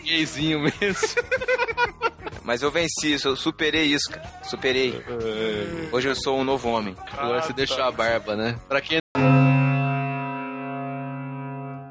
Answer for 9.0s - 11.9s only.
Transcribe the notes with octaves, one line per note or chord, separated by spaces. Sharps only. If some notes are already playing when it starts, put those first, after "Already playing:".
C#3 C4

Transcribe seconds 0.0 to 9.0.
gayzinho mesmo. Mas eu venci isso, eu superei isso, cara. Superei. Hoje eu sou um novo homem. Agora Ah, você tá. deixou a barba, né? Pra quem